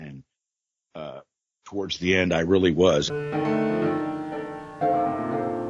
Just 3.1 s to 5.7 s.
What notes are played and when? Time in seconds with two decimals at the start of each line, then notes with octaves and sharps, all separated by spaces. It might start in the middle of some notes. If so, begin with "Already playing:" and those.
Already playing: D3
3.32 D#3 D4 A4 D5 G5
3.45 A3
3.70 F3
3.81 D#3 D4 A4 D5 G5
4.32 D4 A4 D5 G5
4.81 D#3 D4 A4 C5 F5
4.94 C3
5.06 C3
5.19 A#2
5.31 C3 D4 A4 C5 F5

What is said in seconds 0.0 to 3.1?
And, uh, towards the end, I really was.